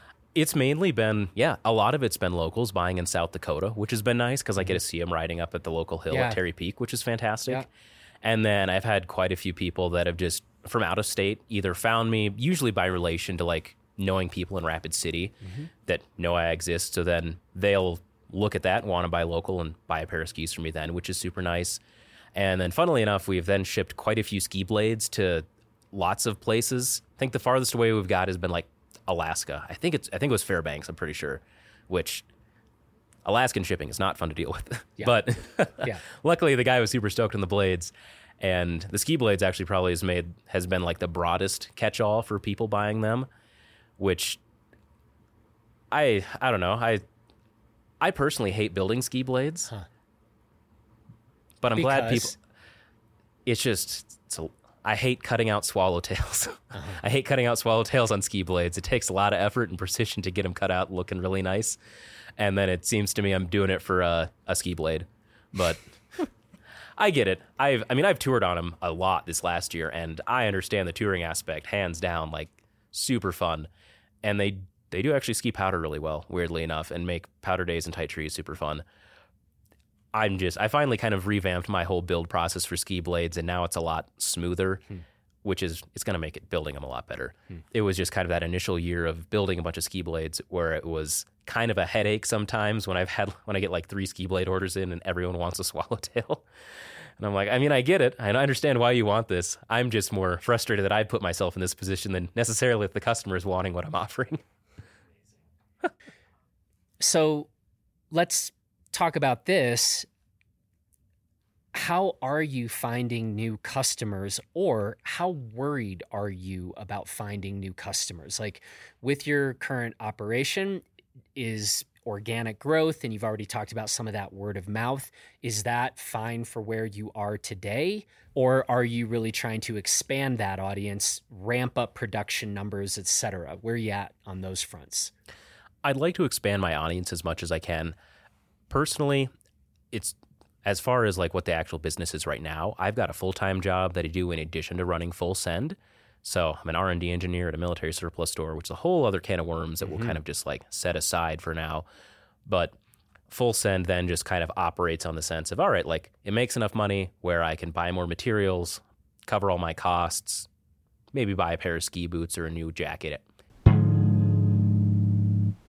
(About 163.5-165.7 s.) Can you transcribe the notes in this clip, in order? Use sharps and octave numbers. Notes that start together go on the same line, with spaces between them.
G#2 D3 F3 G#3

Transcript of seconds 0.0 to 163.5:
It's mainly been, yeah, a lot of it's been locals buying in South Dakota, which has been nice because I get to see them riding up at the local hill yeah. at Terry Peak, which is fantastic. Yeah. And then I've had quite a few people that have just from out of state either found me, usually by relation to like knowing people in Rapid City mm-hmm. that know I exist. So then they'll look at that, want to buy local, and buy a pair of skis for me then, which is super nice. And then, funnily enough, we've then shipped quite a few ski blades to lots of places. I think the farthest away we've got has been like Alaska. I think it's I think it was Fairbanks. I'm pretty sure, which Alaskan shipping is not fun to deal with. Yeah. but yeah. luckily, the guy was super stoked on the blades. And the ski blades actually probably has made has been like the broadest catch all for people buying them, which I I don't know. I I personally hate building ski blades, huh. but I'm because? glad people. It's just it's a, I hate cutting out swallowtails. Uh-huh. I hate cutting out swallowtails on ski blades. It takes a lot of effort and precision to get them cut out looking really nice, and then it seems to me I'm doing it for a, a ski blade, but. I get it. I've, I mean, I've toured on them a lot this last year, and I understand the touring aspect, hands down, like super fun. And they they do actually ski powder really well, weirdly enough, and make powder days and tight trees super fun. I'm just I finally kind of revamped my whole build process for ski blades, and now it's a lot smoother, hmm. which is it's going to make it building them a lot better. Hmm. It was just kind of that initial year of building a bunch of ski blades where it was kind of a headache sometimes when I've had when I get like three ski blade orders in and everyone wants a swallowtail. And I'm like, I mean, I get it. I understand why you want this. I'm just more frustrated that I put myself in this position than necessarily if the customer is wanting what I'm offering. So let's talk about this. How are you finding new customers, or how worried are you about finding new customers? Like with your current operation, is organic growth, and you've already talked about some of that word of mouth. Is that fine for where you are today? Or are you really trying to expand that audience, ramp up production numbers, et cetera? Where are you at on those fronts? I'd like to expand my audience as much as I can. Personally, it's as far as like what the actual business is right now. I've got a full time job that I do in addition to running Full Send. So I'm an R and D engineer at a military surplus store, which is a whole other can of worms that mm-hmm. we'll kind of just like set aside for now. But Full Send then just kind of operates on the sense of all right, like it makes enough money where I can buy more materials, cover all my costs, maybe buy a pair of ski boots or a new jacket